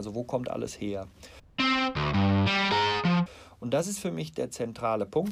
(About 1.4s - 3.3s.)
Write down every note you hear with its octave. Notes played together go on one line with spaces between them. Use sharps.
C4
D2
G2
G3
G#4 A#5
F3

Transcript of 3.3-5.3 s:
Und das ist für mich der zentrale Punkt.